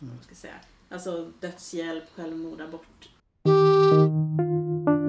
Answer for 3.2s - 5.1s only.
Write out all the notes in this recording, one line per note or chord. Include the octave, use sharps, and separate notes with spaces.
D#3 G4
D#3
F4
D4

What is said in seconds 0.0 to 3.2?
Mm. Ska säga. Alltså dödshjälp, självmord, abort.